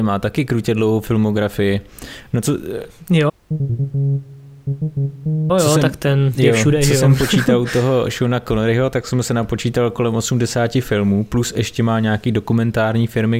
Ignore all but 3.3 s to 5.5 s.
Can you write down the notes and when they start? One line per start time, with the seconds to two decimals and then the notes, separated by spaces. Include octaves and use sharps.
3.50 D#3
3.60 C#3
3.69 A#2
3.79 C#3
3.94 C#3
4.67 C#3
4.81 D#3
4.97 C#3
5.26 D#3